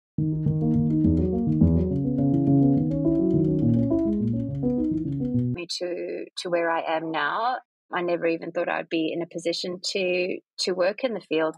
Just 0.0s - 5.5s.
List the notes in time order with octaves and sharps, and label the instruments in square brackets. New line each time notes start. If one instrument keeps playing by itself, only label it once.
[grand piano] D#3
D#4
D#3
A#3
D#3
D#4
E2
F#3
A#3
D#3
E2
F#3
C#3
B3
C#3
E3
C#3
B3
D#3
C#4
E4
F#3
D#3
C#4
A#2
C#4
E4
G#3
A#2
C#4
C#3
B3
D#4
E3
C#3
B3
B2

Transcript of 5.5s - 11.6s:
me to, to where I am now. I never even thought I'd be in a position to to work in the field